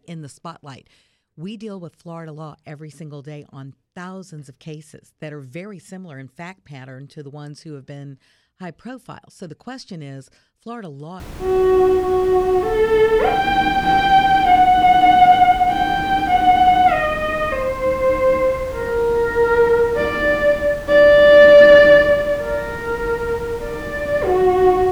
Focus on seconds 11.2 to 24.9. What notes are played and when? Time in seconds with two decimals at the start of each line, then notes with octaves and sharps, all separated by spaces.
11.42 F#4
12.02 F#4
12.63 A4
13.25 G5
13.86 G5
14.47 F#5
15.68 G5
16.30 F#5
16.91 D#5
17.52 C5
18.75 A#4
19.97 D5
20.88 D5
22.41 A#4
23.63 D5
24.24 F#4